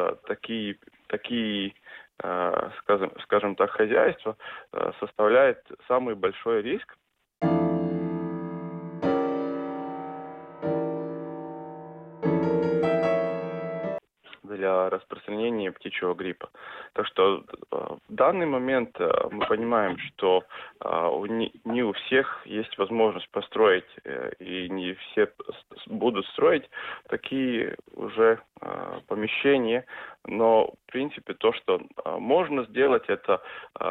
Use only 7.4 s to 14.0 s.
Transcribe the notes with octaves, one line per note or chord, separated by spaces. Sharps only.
F2 E3 A3 D4 D5 F5
C#2 C#3 G3 C#4 A#4 D5
C#2 C#3 E3 G3 A#4 D5
F2 C#3 E3 G3 A4 C#5
A#4
A#4
E5 G5
C#5 E5
G3